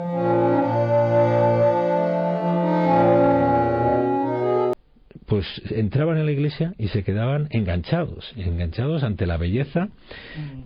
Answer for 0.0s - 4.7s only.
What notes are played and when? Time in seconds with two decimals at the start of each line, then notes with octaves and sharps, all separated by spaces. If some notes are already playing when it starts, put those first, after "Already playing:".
Already playing: F3
0.12 A#2 C#4
0.36 C#4
0.50 D#4
0.57 A#2 D4
1.03 F3
1.49 F3
1.93 A3
2.38 F3 D4
2.55 D4
2.61 D#4
2.83 A#2 C#4
2.99 C4
3.05 C#4
3.29 E2
3.74 B2
4.19 B2 D#4
4.41 G#4
4.54 A4